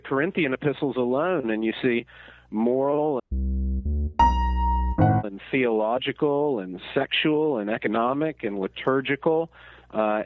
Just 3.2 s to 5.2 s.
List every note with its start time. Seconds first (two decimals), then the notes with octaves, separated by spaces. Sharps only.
3.31 C2
3.85 D2
4.19 B1 A#5
4.98 G#1 A2 F#5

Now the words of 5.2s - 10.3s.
and theological and sexual and economic and liturgical uh,